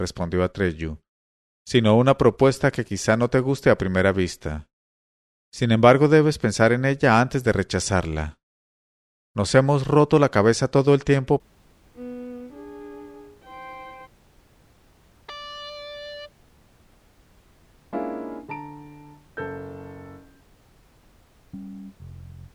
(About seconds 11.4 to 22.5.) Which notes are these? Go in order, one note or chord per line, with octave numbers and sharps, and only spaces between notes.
B3
D4 G#4
C5 G5
D5
G#3 A#3 C#4 D4 E4 F4
D3 A5 A#5 D7
F#1 A4 G6
G3 C#4
F1